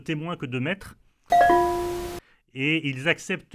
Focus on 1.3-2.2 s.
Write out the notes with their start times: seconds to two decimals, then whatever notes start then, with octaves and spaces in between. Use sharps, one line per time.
1.32 F5
1.41 D5
1.50 F4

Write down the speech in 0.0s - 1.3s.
témoins que de maîtres